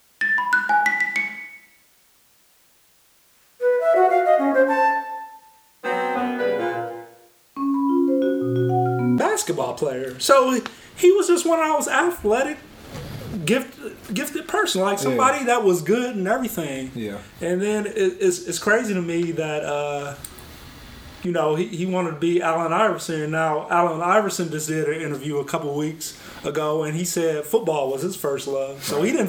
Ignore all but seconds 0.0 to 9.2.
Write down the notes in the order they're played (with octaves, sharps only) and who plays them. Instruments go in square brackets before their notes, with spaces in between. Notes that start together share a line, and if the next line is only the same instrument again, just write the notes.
[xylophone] A6
B5
F#6
G#5
B6
B6
C#7
[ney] B4
E5
F#4
F5
D#5
C#4
C5
A5
[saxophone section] F#3 B3 C4
F#2 B3
C#3 G3 A#3 B4
A#2 F4
[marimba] C#4
B5
F4
C5
F#4
B2
F#4
F#5
F6
B3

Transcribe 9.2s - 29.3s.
basketball player. So he was just one of those athletic, gifted, gifted person, like somebody that was good and everything. Yeah. And then it, it's it's crazy to me that uh, you know he, he wanted to be Allen Iverson. Now Allen Iverson just did an interview a couple weeks ago, and he said football was his first love. So he didn't